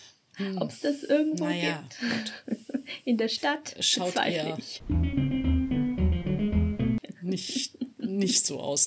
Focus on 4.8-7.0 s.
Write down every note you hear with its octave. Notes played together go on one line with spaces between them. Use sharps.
E2 D4
C#4
C#3 C4
C4
D#2 C4
D3 B3
D#2 F#3
F3
D3 F#3
G#3
E2 G#3
B2 A3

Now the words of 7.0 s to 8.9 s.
nicht, nicht so aus.